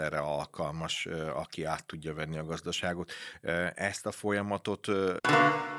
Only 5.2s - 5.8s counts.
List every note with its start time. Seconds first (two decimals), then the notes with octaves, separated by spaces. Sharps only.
5.24 B2
5.29 D3
5.33 A#3